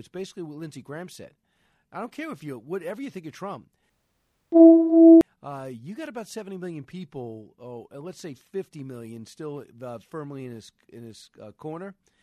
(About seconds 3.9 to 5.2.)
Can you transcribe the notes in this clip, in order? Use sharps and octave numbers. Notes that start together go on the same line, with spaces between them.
E4
E4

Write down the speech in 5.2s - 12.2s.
uh, you got about 70 million people, oh, let's say 50 million, still uh, firmly in his in his uh, corner.